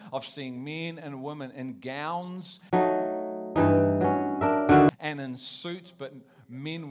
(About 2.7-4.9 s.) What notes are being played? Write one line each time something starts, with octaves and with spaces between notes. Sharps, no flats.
F#3 A3 D#4
G2 E3 D#4
F#3 C#4
D4 A#4 E5
D3 D#3 F#4 E5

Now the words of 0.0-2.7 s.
of seeing men and women in gowns